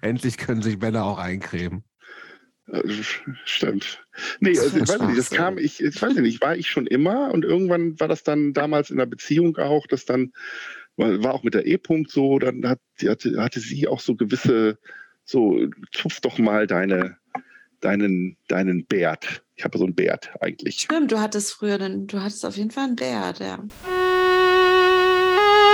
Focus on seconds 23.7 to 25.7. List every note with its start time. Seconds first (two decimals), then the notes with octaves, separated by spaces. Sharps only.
23.88 F#4
25.37 G#4